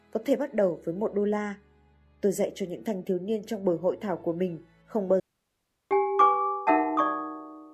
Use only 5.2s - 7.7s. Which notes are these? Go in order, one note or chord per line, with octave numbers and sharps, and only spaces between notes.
G4 G#5
B4 G#5 C#6 D6
D#4 F#4 A#4 E5 F#5 A5
D5 C#6 D#6